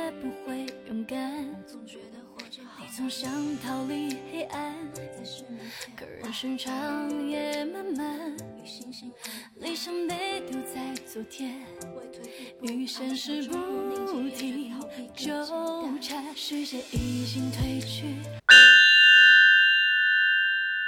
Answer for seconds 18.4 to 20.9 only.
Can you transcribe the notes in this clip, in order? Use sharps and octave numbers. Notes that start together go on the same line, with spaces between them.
F#6 G6 A6 F7 G7